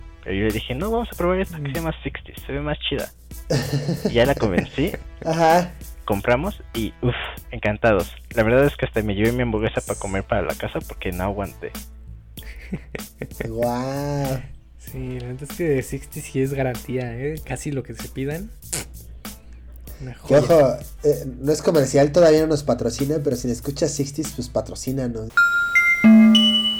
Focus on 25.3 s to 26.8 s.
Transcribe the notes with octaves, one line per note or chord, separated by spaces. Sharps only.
F6
C7
A3
F#7